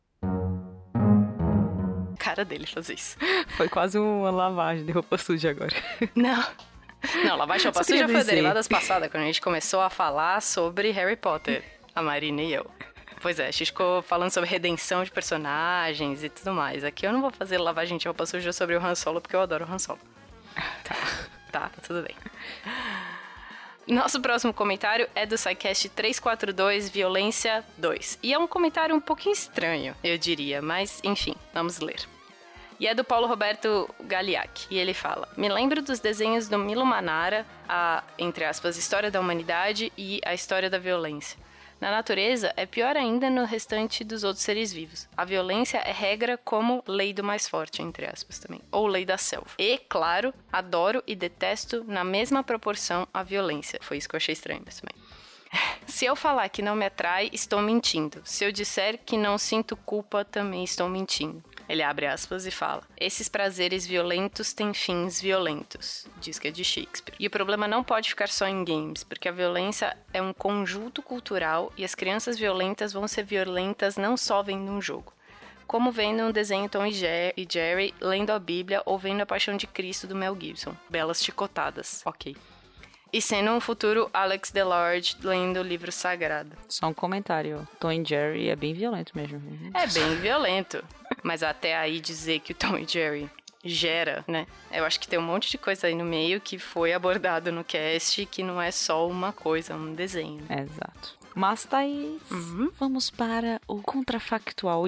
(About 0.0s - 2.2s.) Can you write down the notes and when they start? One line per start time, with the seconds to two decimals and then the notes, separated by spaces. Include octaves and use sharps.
0.23 F#2
0.95 A#2
1.00 G#2
1.39 E2
1.47 G#2
1.53 F#2
1.78 F#2